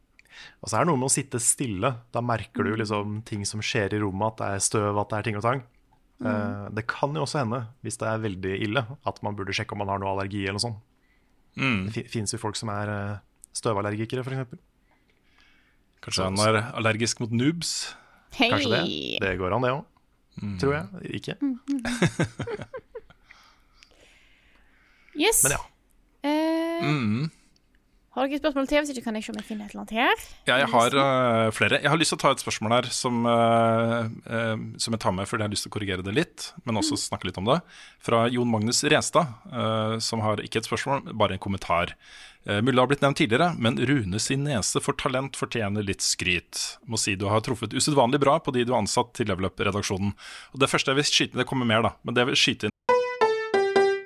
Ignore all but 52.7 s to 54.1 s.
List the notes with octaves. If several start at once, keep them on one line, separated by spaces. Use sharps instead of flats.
B4
A4
G4
G4